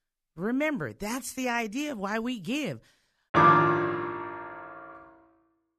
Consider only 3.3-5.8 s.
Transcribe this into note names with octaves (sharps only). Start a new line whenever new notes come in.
A1 G2 D#3 F3 D4 D6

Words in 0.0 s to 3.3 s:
Remember, that's the idea of why we give.